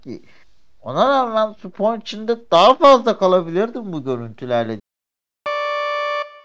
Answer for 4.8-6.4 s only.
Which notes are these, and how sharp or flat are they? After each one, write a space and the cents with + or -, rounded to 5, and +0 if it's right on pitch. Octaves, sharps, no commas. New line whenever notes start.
D5 +0 C#6 +0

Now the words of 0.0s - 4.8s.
ki. Ona rağmen spor içinde daha fazla kalabilirdim bu görüntülerle